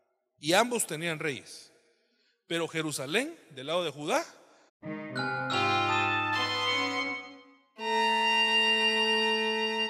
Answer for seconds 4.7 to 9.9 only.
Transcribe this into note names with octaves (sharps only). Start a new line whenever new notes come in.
D#3 G#3 D#4
C3 B3 C4 G#5 F6 F#6
G#2 D#4 F4 G4 E6 F7
A5 D#6 D#7
B3 C6
C#4 C#7
A3 A#5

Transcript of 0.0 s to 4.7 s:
Y ambos tenían reyes. Pero Jerusalén, del lado de Judá,